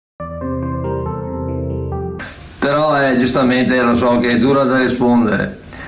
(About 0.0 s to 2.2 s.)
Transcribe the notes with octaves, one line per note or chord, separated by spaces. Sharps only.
E2 D5
C3 C5
E3 C5
G3 A#4
E2 A4
C3
E3
G3
F2 G4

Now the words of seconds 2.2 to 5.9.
però eh, giustamente lo so che è dura da rispondere.